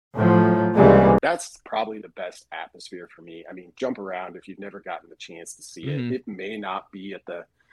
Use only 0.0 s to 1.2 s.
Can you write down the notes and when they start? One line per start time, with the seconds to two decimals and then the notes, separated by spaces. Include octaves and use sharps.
0.15 A2 F3 F#3
0.75 C2 C#3 E3 G3 G#3 A#3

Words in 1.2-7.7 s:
That's probably the best atmosphere for me. I mean, jump around if you've never gotten the chance to see mm-hmm. it. It may not be at the